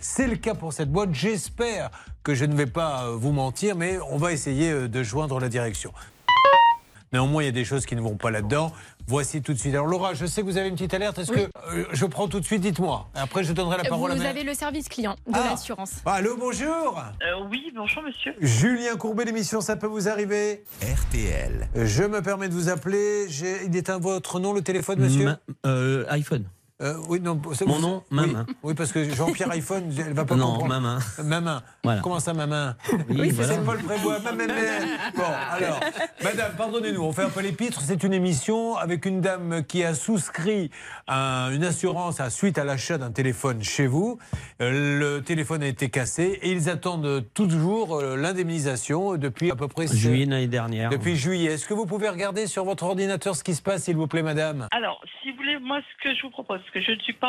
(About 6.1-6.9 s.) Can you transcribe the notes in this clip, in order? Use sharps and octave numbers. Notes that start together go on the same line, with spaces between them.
B5
C6
C#5
A#5